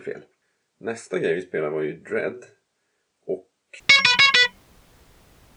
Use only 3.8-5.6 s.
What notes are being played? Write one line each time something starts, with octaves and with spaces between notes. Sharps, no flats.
C#5
B4
C#5
B4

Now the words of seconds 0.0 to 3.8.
fel. Nästa grej vi spelade var ju Dread. Och